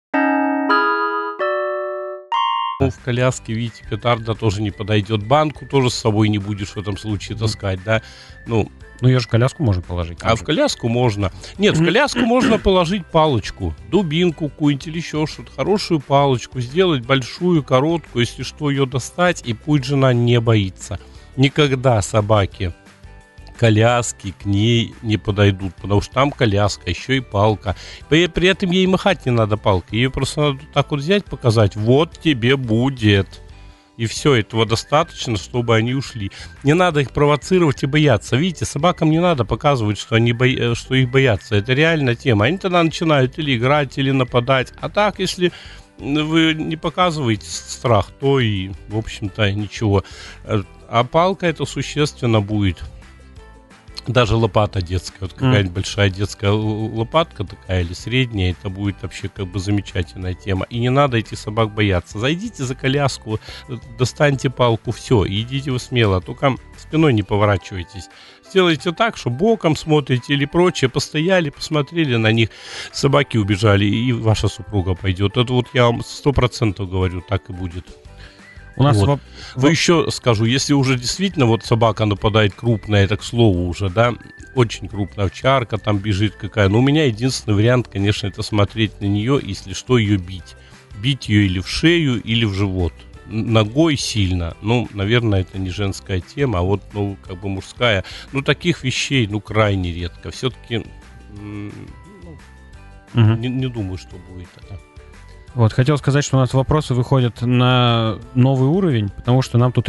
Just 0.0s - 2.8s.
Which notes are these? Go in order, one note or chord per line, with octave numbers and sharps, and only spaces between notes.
C#4 D#4 D#5 F#5 A5 G6
E4 G#4 B5 D#6 F6 G#6
F#4 D5 E6
A#5 C6 C#6